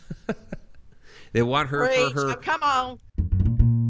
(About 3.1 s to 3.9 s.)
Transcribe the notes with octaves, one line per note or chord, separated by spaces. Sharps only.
F2
F#2
B2
A#2
A#2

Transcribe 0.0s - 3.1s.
they want her Preach. for her. Oh, come on.